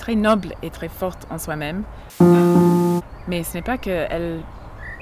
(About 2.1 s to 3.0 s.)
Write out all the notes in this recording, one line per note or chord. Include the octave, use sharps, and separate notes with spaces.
F3
F3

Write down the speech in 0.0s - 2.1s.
très noble et très forte en soi-même,